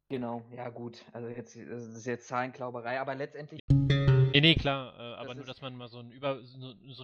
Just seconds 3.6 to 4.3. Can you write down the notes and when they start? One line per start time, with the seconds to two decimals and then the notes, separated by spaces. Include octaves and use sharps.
3.70 C#3
3.90 C#3
4.08 C3